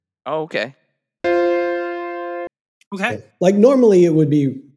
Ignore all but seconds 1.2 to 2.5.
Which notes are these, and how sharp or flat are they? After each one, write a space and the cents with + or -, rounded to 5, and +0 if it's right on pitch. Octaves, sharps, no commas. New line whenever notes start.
F4 -10 C5 +0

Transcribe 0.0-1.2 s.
Oh, okay.